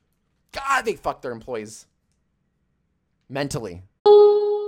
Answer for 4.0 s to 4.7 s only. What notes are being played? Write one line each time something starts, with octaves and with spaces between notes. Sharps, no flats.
G#4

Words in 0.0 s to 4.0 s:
God, they fuck their employees mentally,